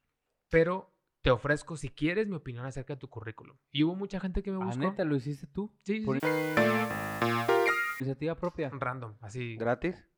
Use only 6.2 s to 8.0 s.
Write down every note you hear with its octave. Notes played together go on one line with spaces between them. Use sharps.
D#3 B4 C7
A#2 A3 A4 D5 A6 D7
G#1
A#2
F4 G4 A#4
D#6 F6 A#6 C7 D7